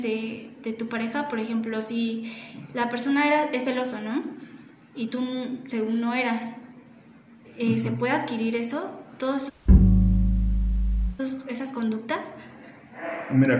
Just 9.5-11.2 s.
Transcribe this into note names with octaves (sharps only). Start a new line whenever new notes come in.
G#1 F#3